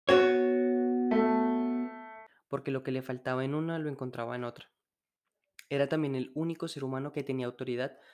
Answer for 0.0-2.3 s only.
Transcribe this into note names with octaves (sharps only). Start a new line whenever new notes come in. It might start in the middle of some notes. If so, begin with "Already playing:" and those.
B3 F#4 C#5
A3